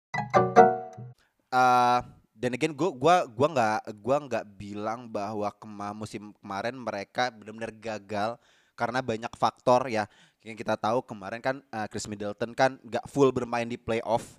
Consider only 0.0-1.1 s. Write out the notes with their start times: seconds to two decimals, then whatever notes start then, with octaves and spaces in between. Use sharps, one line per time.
0.14 G#5 B5
0.34 F#2 F#3 D5 G5 C6
0.56 A#3 C#4 F#4 A#4 E5 F#5